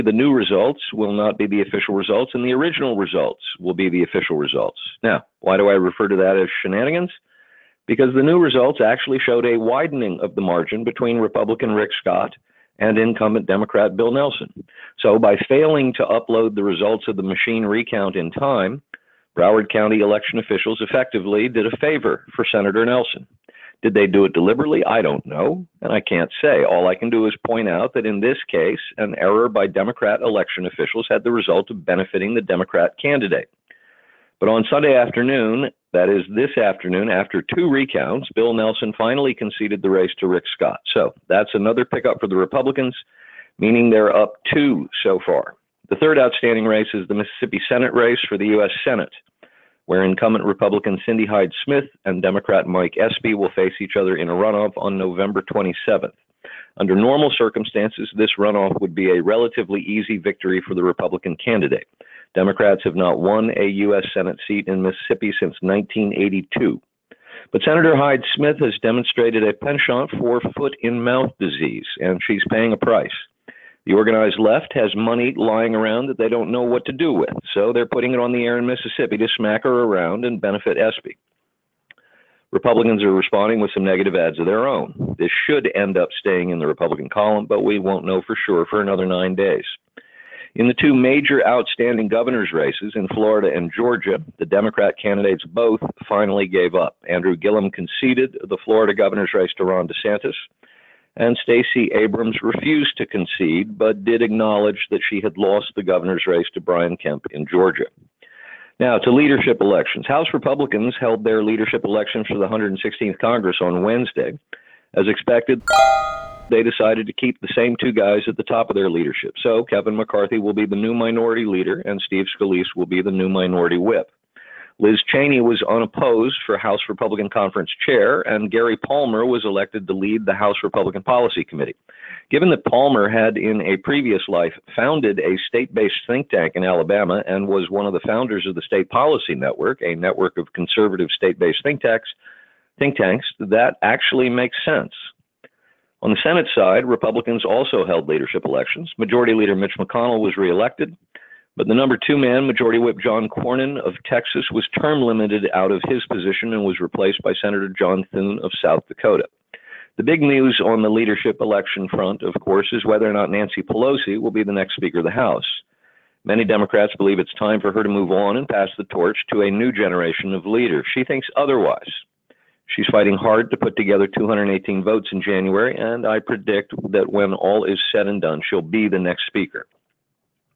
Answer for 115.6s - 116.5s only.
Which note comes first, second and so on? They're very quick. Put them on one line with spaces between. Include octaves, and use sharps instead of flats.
F6 D#5 G5 D#6 E5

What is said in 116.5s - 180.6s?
they decided to keep the same two guys at the top of their leadership. So Kevin McCarthy will be the new minority leader, and Steve Scalise will be the new minority whip. Liz Cheney was unopposed for House Republican Conference chair, and Gary Palmer was elected to lead the House Republican Policy Committee. Given that Palmer had, in a previous life, founded a state based think tank in Alabama and was one of the founders of the State Policy Network, a network of conservative state based think tanks, think tanks, that actually makes sense. On the Senate side, Republicans also held leadership elections. Majority Leader Mitch McConnell was reelected. But the number two man, Majority Whip John Cornyn of Texas, was term limited out of his position and was replaced by Senator John Thune of South Dakota. The big news on the leadership election front, of course, is whether or not Nancy Pelosi will be the next Speaker of the House. Many Democrats believe it's time for her to move on and pass the torch to a new generation of leaders. She thinks otherwise. She's fighting hard to put together 218 votes in January, and I predict that when all is said and done, she'll be the next Speaker.